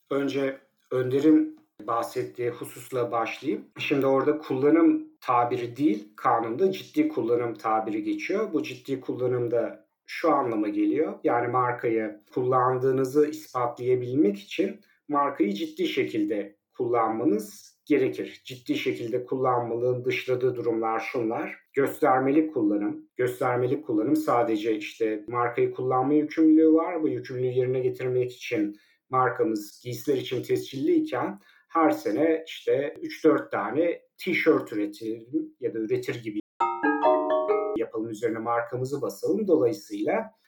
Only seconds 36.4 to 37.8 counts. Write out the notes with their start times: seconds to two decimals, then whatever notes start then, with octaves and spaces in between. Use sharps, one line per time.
36.60 F4 G5 A#5 D#6 E6
36.83 D4 D#4 A4
37.02 F#4 D#5 F#5 A#5 D6
37.14 F4
37.30 D#5 C#6
37.48 G#4 A4 G5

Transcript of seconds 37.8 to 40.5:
yapalım üzerine markamızı basalım. Dolayısıyla